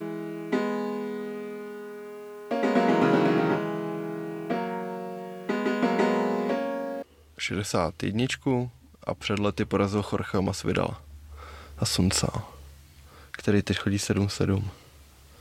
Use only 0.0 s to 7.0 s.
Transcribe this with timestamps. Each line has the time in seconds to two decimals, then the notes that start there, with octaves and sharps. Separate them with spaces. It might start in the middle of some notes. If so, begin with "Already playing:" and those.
Already playing: E3 G#3
0.52 G#3 B3
2.51 A#3 C#4
2.63 G#3 B3
2.75 F#3 A#3
2.88 E3 G#3
3.01 C#3 E3
3.13 D#3 F#3
3.25 D#3 F#3
3.38 D#3 F#3
3.50 E3 G#3
4.50 F#3 A#3
5.49 G#3 B3
5.66 G#3 B3
5.82 F#3 A#3
5.99 G#3 B3
6.49 A#3 C#4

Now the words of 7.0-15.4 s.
61 a před lety porazil Jorgeho Masvidala. Asunca, který teď chodí 7-7.